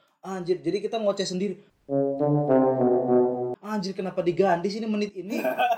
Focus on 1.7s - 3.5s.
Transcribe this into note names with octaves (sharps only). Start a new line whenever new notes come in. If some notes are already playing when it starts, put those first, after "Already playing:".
C#3
D3
C3
B2
B2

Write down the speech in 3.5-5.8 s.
Anjir kenapa diganti sini menit ini?